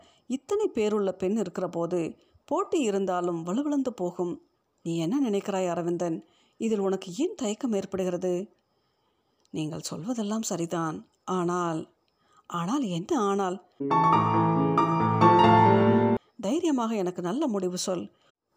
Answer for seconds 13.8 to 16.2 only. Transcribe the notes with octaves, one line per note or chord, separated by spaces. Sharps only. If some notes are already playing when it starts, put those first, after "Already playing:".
Already playing: C#3
E3 A5 C#6
C#6
A2 A#5 D6
E3
C#3
E3 A#5 D6
A2
F3 A5 C#6
A#5
A2 F5 A5
G3
A#2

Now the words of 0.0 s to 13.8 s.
இத்தனை பேருள்ள பெண் இருக்கிற போது போட்டி இருந்தாலும் வலுவிழந்து போகும். நீ என்ன நினைக்கிறாய் அரவிந்தன்? இதில் உனக்கு ஏன் தயக்கம் ஏற்படுகிறது? நீங்கள் சொல்வதெல்லாம் சரிதான். ஆனால் ஆனால் என்ன ஆனால்?